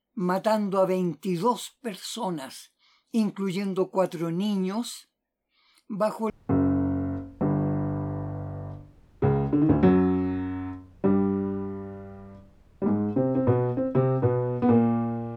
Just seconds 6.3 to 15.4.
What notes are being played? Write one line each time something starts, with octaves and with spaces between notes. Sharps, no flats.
F#1 F#2
G1 G2
C#2 C#3
D3
D#3
D2 D3
F#2 F#3
G2 G3
G3
G#2 G#3
C3 C4
C4
B2 B3
C4
C3 C4
B2 B3
B3
A#2 A#3